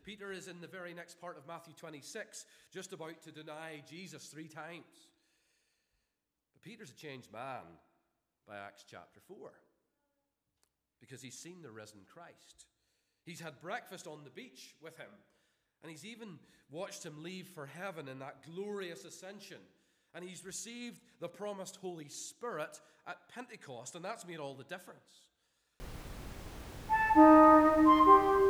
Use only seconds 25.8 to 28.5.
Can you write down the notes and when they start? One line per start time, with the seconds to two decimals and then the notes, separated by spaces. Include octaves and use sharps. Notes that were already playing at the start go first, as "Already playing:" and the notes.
26.90 A5
27.16 D#4
27.86 C6
28.07 G4